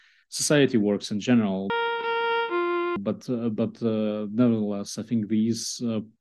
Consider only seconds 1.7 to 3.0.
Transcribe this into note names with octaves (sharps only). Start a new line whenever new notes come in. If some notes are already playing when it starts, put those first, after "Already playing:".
Already playing: A#4
A#4
F4